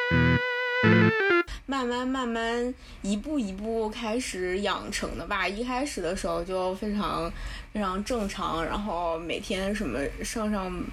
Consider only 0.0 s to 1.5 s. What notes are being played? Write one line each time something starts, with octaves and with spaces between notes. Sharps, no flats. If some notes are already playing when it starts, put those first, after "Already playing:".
Already playing: B4
E2 B2
A2 F3 A4
B4
A4
G4
F4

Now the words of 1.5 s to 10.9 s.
慢慢慢慢一步一步开始养成的吧。一开始的时候就非常非常正常，然后每天什么上上